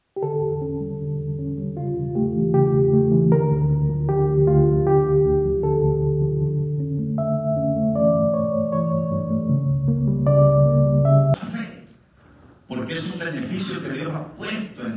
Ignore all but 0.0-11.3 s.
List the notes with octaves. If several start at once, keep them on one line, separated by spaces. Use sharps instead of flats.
G4
D3 A4
E2
C#4
G3
D3
E2
C#4
G3
C#3 F4
E2
A3 G4
E3
C#3 G4
E2
A3
E3
D3 A#4
D2
D2
F3
D3 G4
D2
D2 F4
F3
D3 G4
D2
D2
F3
D3 A4
D2
D2
F3
D3
F2
C#4
A3
D3 E5
F2
C#4
A3
E3 D5
G2
G2 C#5
A3
E3 C#5
G2
G2
A3
C#3
C#2
A#3
G3
C#3 D5
C#2
A#3
G3
C#3 E5